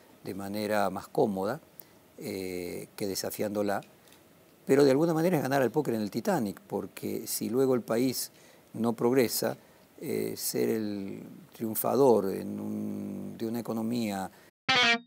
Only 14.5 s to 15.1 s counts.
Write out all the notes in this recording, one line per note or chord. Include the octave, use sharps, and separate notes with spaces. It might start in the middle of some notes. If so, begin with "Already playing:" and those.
C4
B3
A#3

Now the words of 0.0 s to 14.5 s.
de manera más cómoda eh, que desafiándola, pero de alguna manera es ganar al póker en el Titanic, porque si luego el país no progresa, eh, ser el triunfador de una economía